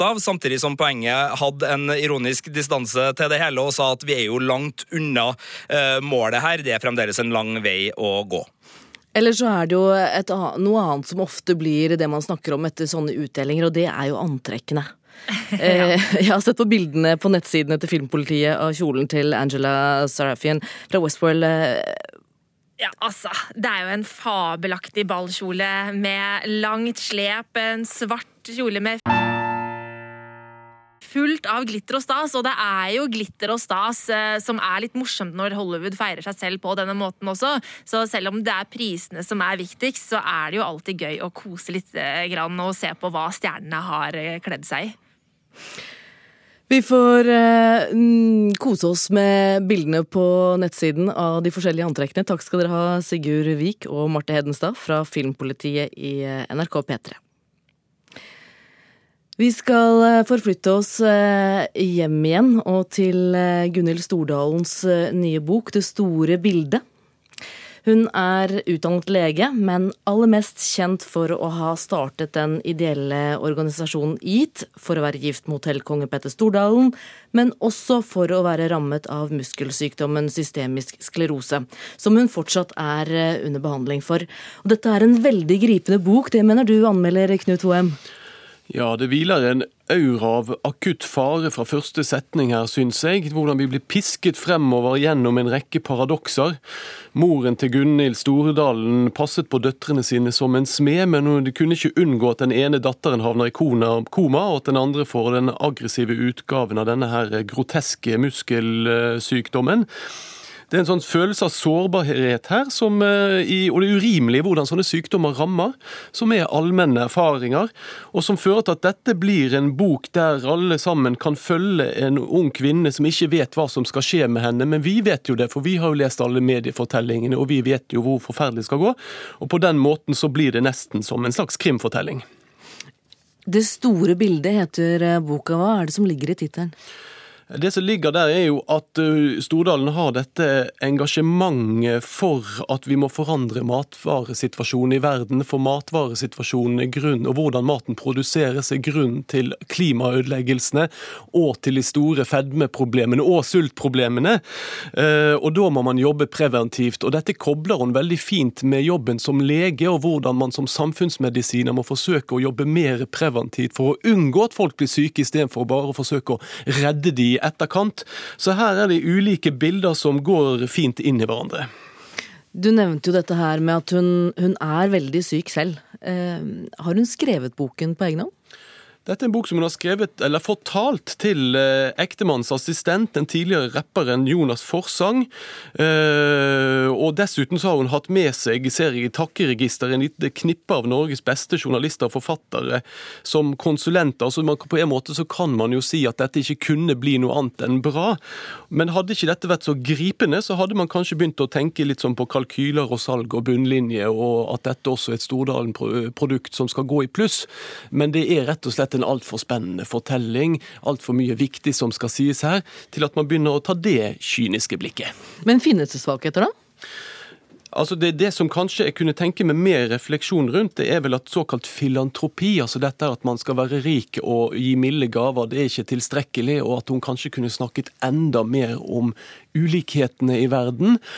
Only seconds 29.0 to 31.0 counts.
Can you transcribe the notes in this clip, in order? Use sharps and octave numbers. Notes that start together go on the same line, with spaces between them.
A#2 A5